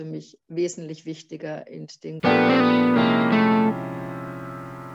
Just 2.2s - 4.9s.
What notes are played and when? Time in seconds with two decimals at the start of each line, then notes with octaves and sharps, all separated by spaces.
2.25 A#2 F3 A3 B3 D4 G4
2.49 C4
2.60 B3
2.96 C3 F3 G#3 A#3 C#4 E4
3.32 A3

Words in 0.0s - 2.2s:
mich wesentlich wichtiger in den